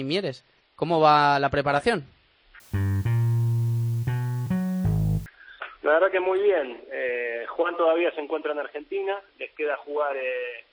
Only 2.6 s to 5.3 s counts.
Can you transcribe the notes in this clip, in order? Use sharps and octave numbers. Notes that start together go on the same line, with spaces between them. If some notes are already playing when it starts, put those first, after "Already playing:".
G2
A#2
B2
F#3
G#1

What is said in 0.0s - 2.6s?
Imieres. ¿Cómo va la preparación?